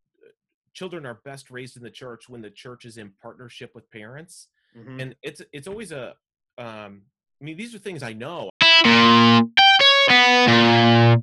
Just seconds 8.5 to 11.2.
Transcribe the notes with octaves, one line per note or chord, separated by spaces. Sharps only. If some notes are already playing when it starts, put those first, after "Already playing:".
E4
A#2
G5
C#5
B3
A#2